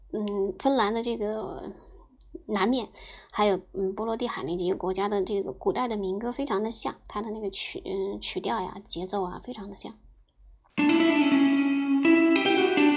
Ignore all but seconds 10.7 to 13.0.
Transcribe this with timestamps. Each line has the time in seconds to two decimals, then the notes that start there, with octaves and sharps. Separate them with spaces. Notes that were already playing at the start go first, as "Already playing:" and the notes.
10.79 D4
10.89 E4
11.00 E4
11.10 D4
11.21 C#4
11.32 C#4
12.05 E4
12.36 G4
12.46 G4
12.57 F#4
12.77 D4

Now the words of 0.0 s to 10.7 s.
嗯，芬兰的这个南面，还有嗯波罗的海那几个国家的这个古代的民歌非常的像，它的那个曲嗯曲调呀、节奏啊，非常的像，